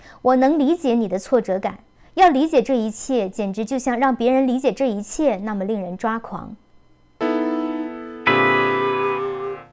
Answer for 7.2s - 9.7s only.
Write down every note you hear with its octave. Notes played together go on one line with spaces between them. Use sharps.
B3 D#4 E4 A4
A#2 D3 C4 G4 G#4 B4 E5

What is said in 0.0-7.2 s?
我能理解你的挫折感，要理解这一切，简直就像让别人理解这一切那么令人抓狂。